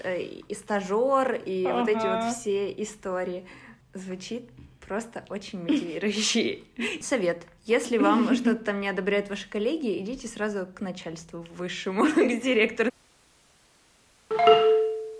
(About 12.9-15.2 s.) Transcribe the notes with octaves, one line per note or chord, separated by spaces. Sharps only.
A4
F5
A4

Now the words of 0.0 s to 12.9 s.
э, и стажер, и вот эти вот все истории. Звучит просто очень мотивирующий. Совет. Если вам что-то там не одобряют ваши коллеги, идите сразу к начальству высшему, к директору